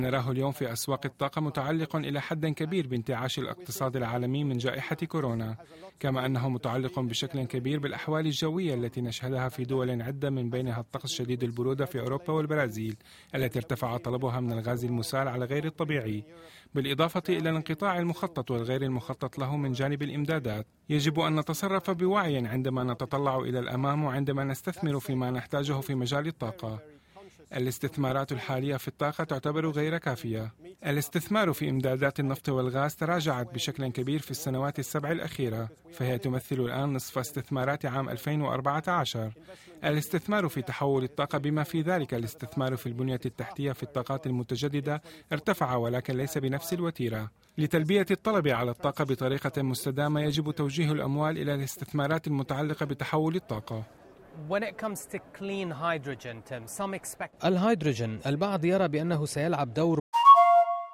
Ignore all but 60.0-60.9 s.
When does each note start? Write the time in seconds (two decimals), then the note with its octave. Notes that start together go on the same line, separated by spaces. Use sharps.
60.14 A#5
60.25 C#6
60.35 F5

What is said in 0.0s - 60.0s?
نراه اليوم في أسواق الطاقة متعلق إلى حد كبير بانتعاش الاقتصاد العالمي من جائحة كورونا. كما أنه متعلق بشكل كبير بالأحوال الجوية التي نشهدها في دول عدة من بينها الطقس شديد البرودة في أوروبا والبرازيل التي ارتفع طلبها من الغاز المسال على غير الطبيعي. بالإضافة إلى الانقطاع المخطط والغير المخطط له من جانب الإمدادات. يجب أن نتصرف بوعي عندما نتطلع إلى الأمام وعندما نستثمر فيما نحتاجه في مجال الطاقة. الاستثمارات الحالية في الطاقة تعتبر غير كافية. الاستثمار في إمدادات النفط والغاز تراجعت بشكل كبير في السنوات السبع الأخيرة، فهي تمثل الآن نصف استثمارات عام 2014. الاستثمار في تحول الطاقة بما في ذلك الاستثمار في البنية التحتية في الطاقات المتجددة ارتفع ولكن ليس بنفس الوتيرة. لتلبية الطلب على الطاقة بطريقة مستدامة يجب توجيه الأموال إلى الاستثمارات المتعلقة بتحول الطاقة. الهيدروجين البعض يرى بأنه سيلعب دور